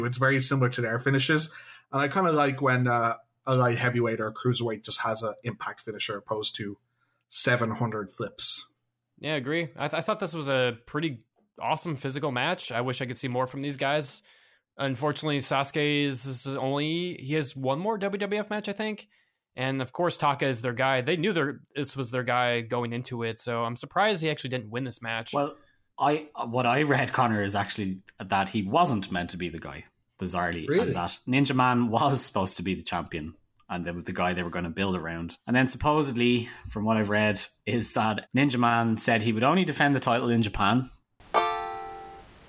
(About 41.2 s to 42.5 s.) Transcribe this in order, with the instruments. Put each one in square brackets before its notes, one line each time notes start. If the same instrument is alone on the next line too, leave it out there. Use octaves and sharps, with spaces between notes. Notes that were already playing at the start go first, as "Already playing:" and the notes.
[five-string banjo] F4 G4 A4